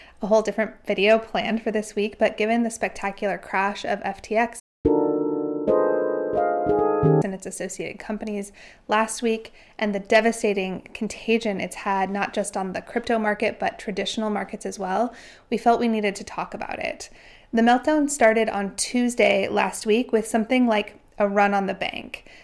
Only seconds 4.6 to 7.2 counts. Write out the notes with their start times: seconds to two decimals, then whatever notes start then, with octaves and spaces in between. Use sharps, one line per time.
4.85 D4 D#4 F4 F#4 A4 A#4
5.68 F4 G#4 A4 B4 C5 D#5
6.33 G#4 D#5 F5
6.66 D#4 G#4
6.79 A4
7.03 D#3 C#4 G4 A4